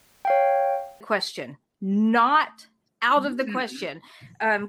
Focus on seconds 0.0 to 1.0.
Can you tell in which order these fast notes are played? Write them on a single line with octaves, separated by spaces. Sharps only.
G5 F5 C#5